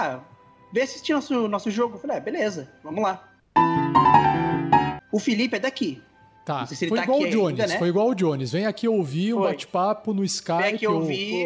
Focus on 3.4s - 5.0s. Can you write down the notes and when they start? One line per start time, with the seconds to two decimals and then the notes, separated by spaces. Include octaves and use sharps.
3.56 E3 A5 B5
3.76 C#3
3.95 D2 A#5 C6
4.05 A5 B5
4.14 D2 G#5 A#5
4.24 G5 A5
4.34 E3
4.53 C#3
4.72 D2 G#5 A#5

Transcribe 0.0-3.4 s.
ah, vem assistir nosso, nosso jogo. Eu falei, ah, beleza, vamos lá.